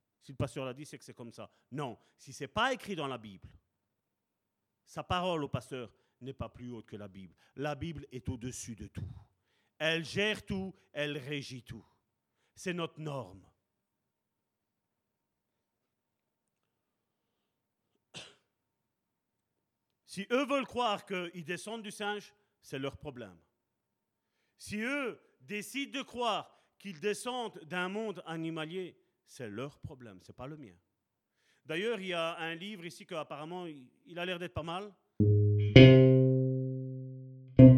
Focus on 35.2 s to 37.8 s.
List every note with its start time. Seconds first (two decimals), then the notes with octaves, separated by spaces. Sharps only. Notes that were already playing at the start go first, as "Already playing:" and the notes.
Already playing: G#2
35.76 C3
37.59 C3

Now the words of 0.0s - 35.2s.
Si le pasteur l'a dit, c'est que c'est comme ça. Non, si ce n'est pas écrit dans la Bible, sa parole au pasteur n'est pas plus haute que la Bible. La Bible est au-dessus de tout. Elle gère tout, elle régit tout. C'est notre norme. Si eux veulent croire qu'ils descendent du singe, c'est leur problème. Si eux décident de croire qu'ils descendent d'un monde animalier, c'est leur problème, ce n'est pas le mien. D'ailleurs, il y a un livre ici qu'apparemment, il a l'air d'être pas mal.